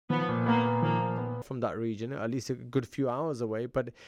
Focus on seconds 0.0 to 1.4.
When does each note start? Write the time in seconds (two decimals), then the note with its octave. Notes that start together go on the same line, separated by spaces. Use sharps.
0.10 F3 B3
0.29 A#2
0.46 A#3 B3
0.65 A#2
0.82 F3 A#3
1.00 A#2
1.18 B3